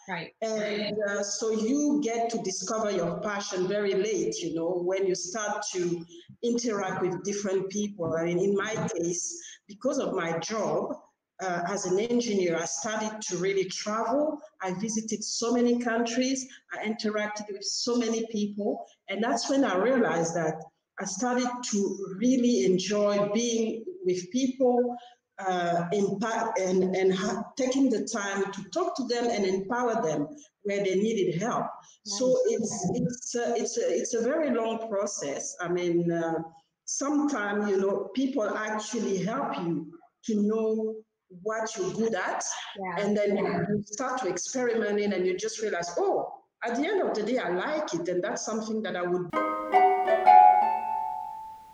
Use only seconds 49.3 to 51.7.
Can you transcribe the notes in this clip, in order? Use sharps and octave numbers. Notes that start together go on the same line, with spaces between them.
D#4 C5
G4 F#5 G5 A#5
F#4 D5 E5
C#5 F5 F#5 G#5
A5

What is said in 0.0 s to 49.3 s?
Right. And uh, so you get to discover your passion very late, you know, when you start to interact with different people. I mean, in my case, because of my job uh, as an engineer, I started to really travel. I visited so many countries. I interacted with so many people. And that's when I realized that I started to really enjoy being with people, uh, impact and, and ha- taking the time to talk to them and empower them where they needed help. So it's it's a, it's a, it's a very long process. I mean, uh, sometimes you know people actually help you to know what you're good at, Yeah. and then you start to experimenting, and you just realize, oh. At the end of the day, I like it, and that's something that I would